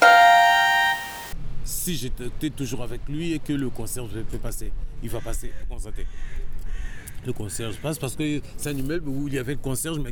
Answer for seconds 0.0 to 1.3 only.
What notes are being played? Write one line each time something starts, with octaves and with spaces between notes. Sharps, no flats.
F5 G5 A#5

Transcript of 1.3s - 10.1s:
si j'étais toujours avec lui et que le concierge peut passer. Il va passer, pour constater. Le concierge passe parce que c'est un immeuble où il y avait le concierge, mais